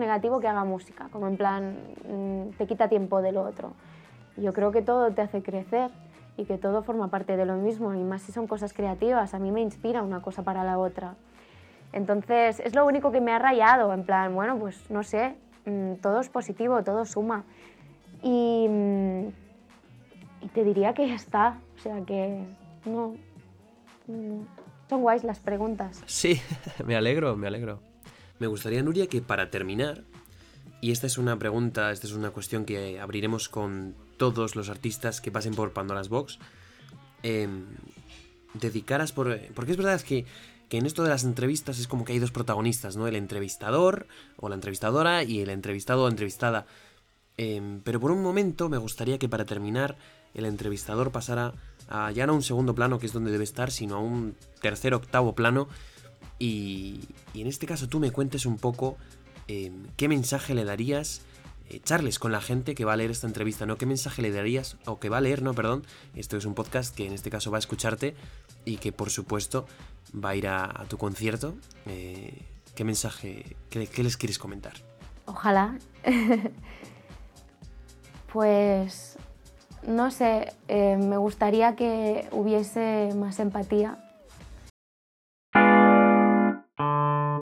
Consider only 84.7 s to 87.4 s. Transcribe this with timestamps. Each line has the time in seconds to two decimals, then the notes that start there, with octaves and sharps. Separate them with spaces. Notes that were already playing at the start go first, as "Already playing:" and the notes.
85.55 G#3 B3 D4 F4 D5
86.79 D3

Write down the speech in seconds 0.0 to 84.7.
negativo que haga música, como en plan, mm, te quita tiempo de lo otro. Yo creo que todo te hace crecer y que todo forma parte de lo mismo, y más si son cosas creativas, a mí me inspira una cosa para la otra. Entonces, es lo único que me ha rayado, en plan, bueno, pues no sé, mm, todo es positivo, todo suma. Y, y te diría que ya está. O sea que no, Son guays las preguntas. Sí, me alegro, me alegro. Me gustaría, Nuria, que para terminar, y esta es una pregunta, esta es una cuestión que abriremos con todos los artistas que pasen por Pandora's Box, em, dedicaras por... Porque es verdad que, que en esto de las entrevistas es como que hay dos protagonistas, ¿no? El entrevistador o la entrevistadora y el entrevistado o entrevistada. Em, pero por un momento me gustaría que para terminar el entrevistador pasara a ya no a un segundo plano, que es donde debe estar, sino a un tercer, octavo plano. Y, en este caso tú me cuentes un poco Em, ¿qué mensaje le darías? Eh, charles con la gente que va a leer esta entrevista, ¿no? ¿Qué mensaje le darías? O que va a leer, no, perdón. Esto es un podcast que en este caso va a escucharte y que por supuesto va a ir a, tu concierto. Eh, ¿Qué mensaje, qué, les quieres comentar? Ojalá. pues, no sé, eh, me gustaría que hubiese más empatía.